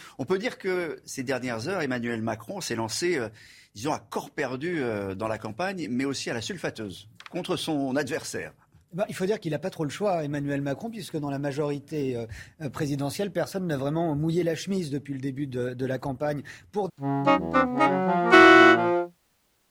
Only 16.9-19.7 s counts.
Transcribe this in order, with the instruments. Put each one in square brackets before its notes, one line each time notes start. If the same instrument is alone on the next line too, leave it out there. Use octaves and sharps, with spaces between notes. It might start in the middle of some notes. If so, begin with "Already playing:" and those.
[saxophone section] C#3
F#3
C#4 D#4
E2
B3 C4 D4
C#3
C#4 D#4
F#3
F3
A#3
E4 F#4
A#2
A#2
F3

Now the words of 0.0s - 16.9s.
On peut dire que ces dernières heures, Emmanuel Macron s'est lancé, euh, disons, à corps perdu dans la campagne, mais aussi à la sulfateuse, contre son adversaire. Ben, il faut dire qu'il n'a pas trop le choix, Emmanuel Macron, puisque dans la majorité euh, présidentielle, personne n'a vraiment mouillé la chemise depuis le début de, la campagne pour